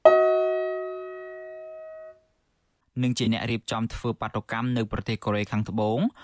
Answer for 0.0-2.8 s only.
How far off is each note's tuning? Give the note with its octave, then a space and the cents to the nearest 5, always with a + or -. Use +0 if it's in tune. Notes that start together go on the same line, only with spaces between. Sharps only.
F#4 +0 D#5 +30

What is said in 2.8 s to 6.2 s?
និងជាអ្នករៀបចំធ្វើបាតុកម្មនៅប្រទេសកូរ៉េខាងត្បូង